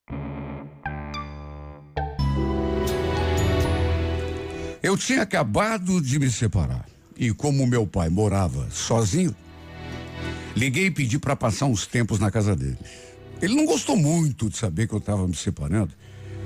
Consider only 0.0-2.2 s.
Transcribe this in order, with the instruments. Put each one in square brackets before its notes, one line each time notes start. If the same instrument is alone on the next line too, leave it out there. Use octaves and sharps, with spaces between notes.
[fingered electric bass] D2 C#3
[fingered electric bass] D2 [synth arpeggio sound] G5
[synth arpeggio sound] D6
D2 A4 G5